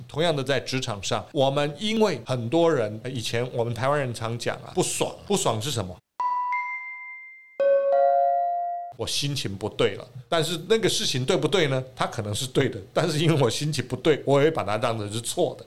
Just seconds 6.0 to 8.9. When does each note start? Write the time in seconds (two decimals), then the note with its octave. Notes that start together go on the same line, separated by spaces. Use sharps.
6.20 B5
6.52 C7
7.60 C#5
7.92 F5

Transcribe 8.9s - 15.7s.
我心情不对了，但是那个事情对不对呢？他可能是。对的，但是因为我心情不对， 我也会把它当成是错的。